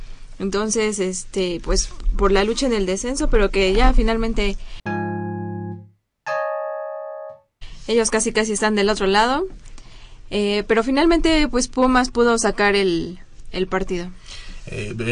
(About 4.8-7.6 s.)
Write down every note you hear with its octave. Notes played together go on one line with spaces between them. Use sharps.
G#2 F3 G#5
C#5 D#5 G#5 A5